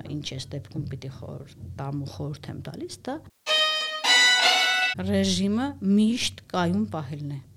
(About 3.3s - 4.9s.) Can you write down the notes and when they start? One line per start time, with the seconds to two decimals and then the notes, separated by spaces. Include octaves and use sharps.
3.47 D#5
4.04 F#5 B5
4.41 E5 F#5